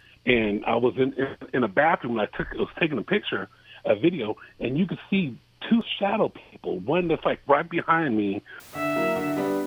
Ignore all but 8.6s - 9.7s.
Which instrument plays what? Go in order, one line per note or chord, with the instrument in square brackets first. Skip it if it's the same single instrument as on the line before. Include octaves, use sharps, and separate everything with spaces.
[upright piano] D3 [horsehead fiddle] E5
[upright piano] F#3 A#3 E4
D3
G3 B3 D4